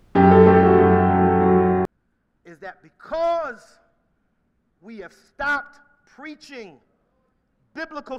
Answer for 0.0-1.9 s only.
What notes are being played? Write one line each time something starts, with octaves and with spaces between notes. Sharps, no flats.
F#2 G4
A4
A3 G4
F#4
F#2
F#3
F#3